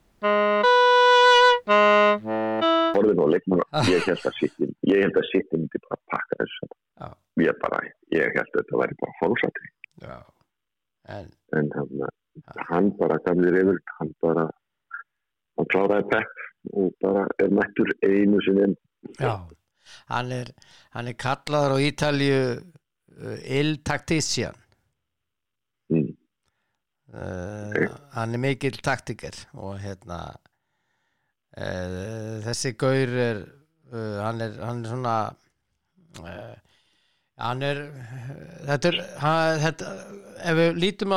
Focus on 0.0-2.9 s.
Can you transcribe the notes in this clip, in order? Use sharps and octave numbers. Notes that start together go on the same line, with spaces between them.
G#3
B4
G#3
A2
E4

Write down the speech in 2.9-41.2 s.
horfði nú á leikmann ég held að City, ég held að City myndi bara pakka þessu. Já. ég bara, ég held að þetta væri bara fólksatri en en hann, hann bara gamli reyður, hann bara hann kláraði pepp og bara er mættur einu sinni já, hann er hann er kallaður á Ítalju uh, Il Tactician mm. uh, hann er mikill taktiker og hérna þessi gaur er uh, hann er hann er svona uh, hann er þetta er hann, þetta, ef við lítum